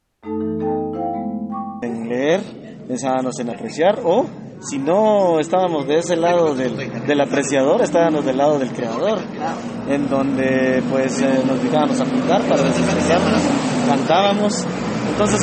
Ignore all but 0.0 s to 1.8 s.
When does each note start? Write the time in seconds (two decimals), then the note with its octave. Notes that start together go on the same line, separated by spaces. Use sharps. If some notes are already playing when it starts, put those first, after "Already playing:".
0.23 F#2 A3 D#4 A4 A5
0.40 E3 A4
0.59 B3 D#4 A4 D#5 G5 A5
0.93 E4 C5 F5 G5
1.13 G#3 A3 B3
1.50 G5 C#6 D6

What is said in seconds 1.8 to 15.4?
en leer, pensábamos en apreciar o si no estábamos de ese lado del, del apreciador, estábamos del lado del creador, en donde pues eh, nos dedicábamos a pintar para desestresarnos, cantábamos. Entonces